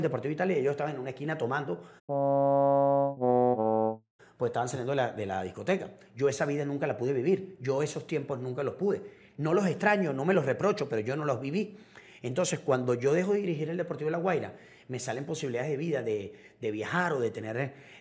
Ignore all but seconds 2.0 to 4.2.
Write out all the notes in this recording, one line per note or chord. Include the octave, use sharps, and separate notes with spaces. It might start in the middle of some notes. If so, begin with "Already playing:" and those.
C#3
B2
A2